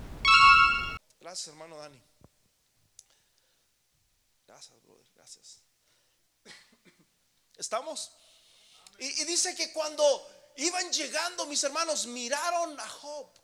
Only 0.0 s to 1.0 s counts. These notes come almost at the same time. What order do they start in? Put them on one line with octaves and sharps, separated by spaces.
C#6 E6 E7 F6